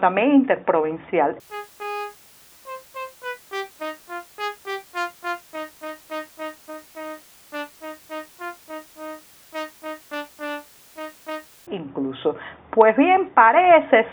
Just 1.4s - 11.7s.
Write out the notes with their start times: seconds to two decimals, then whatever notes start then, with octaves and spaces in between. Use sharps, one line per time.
1.51 G#4
1.80 G#4
2.67 C5
2.96 C5
3.23 B4
3.52 G4
3.81 D#4
4.09 F4
4.39 G#4
4.66 G4
4.95 F4
5.24 F4
5.54 D#4
5.82 D#4
6.11 D#4
6.39 D#4
6.68 D#4
6.96 D#4
7.53 D4
7.82 D#4
8.11 D#4
8.40 F4
8.69 D#4
8.98 D#4
9.54 D#4
9.83 D#4
10.12 D4
10.40 D4
10.97 D#4
11.27 D#4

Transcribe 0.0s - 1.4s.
también interprovincial